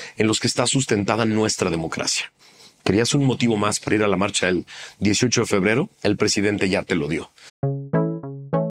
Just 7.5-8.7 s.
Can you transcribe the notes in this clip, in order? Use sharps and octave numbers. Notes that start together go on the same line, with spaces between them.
C#3
E3 A3 C#4 E4
C#3
E3 A3 C#4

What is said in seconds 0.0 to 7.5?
en los que está sustentada nuestra democracia. ¿Querías un motivo más para ir a la marcha el 18 de febrero? El presidente ya te lo dio.